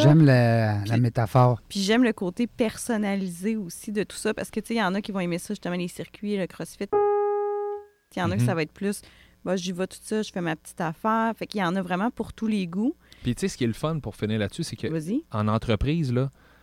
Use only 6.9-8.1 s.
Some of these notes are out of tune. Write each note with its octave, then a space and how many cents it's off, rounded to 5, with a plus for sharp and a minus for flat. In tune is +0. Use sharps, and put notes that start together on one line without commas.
G#4 -20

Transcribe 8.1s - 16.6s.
Il y en a que Mhm. ça va être plus, bah, j'y vais tout ça, je fais ma petite affaire. Fait qu'il y en a vraiment pour tous les goûts. Puis tu sais, ce qui est le fun pour finir là-dessus, c'est que Vas-y. en entreprise, là,